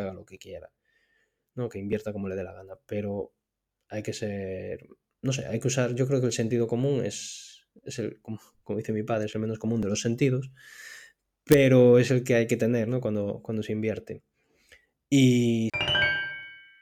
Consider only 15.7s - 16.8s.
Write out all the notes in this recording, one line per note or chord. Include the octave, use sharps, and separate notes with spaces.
D7
F7
F#7
G6
C#7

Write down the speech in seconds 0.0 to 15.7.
haga lo que quiera, ¿no? Que invierta como le dé la gana, pero hay que ser, no sé, hay que usar, yo creo que el sentido común es, es el, como, como dice mi padre, es el menos común de los sentidos, pero es el que hay que tener, ¿no? Cuando, cuando se invierte. Y